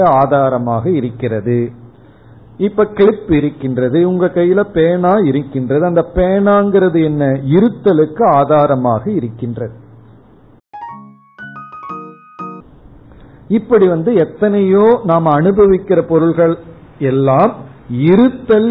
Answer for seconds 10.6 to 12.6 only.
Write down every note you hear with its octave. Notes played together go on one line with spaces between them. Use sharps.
G#5
A#5
C#3 G#3 C#6
C#3 G#3 F#6
D#6
D#6
C#6
D#3 F#3 A#3 D#6
D#3 F#3 A#3 D#6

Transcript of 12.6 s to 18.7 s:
இப்படி வந்து எத்தனையோ நாம் அனுபவிக்கிற பொருள்கள் எல்லாம் இருத்தல்